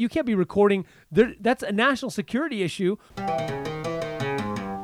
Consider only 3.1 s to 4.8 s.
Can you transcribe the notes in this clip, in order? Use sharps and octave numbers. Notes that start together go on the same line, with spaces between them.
G3
E3
D#3
C#3
D#3
E3
D#3
C#3
G#2
G2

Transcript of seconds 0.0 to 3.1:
You can't be recording. There, that's a national security issue.